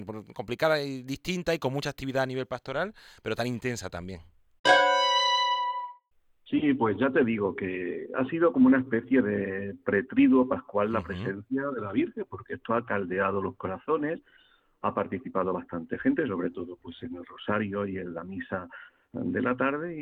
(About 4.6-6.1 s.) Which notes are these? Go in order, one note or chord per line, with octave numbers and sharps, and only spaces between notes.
C5 C#5 F#5 B5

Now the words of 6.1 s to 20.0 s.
Sí, pues ya te digo que ha sido como una especie de pretriduo pascual la presencia de la Virgen, porque esto ha caldeado los corazones, ha participado bastante gente, sobre todo pues en el rosario y en la misa de la tarde.